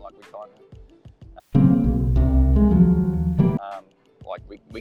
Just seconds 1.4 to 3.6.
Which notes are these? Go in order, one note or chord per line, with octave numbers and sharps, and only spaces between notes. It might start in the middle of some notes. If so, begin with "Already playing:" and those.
C#3 F#3 A#3 C4
B1
C2 C3
G#3
D#2 F3 F#3
D3 E3 G3 A#3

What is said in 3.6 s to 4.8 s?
um, like we, we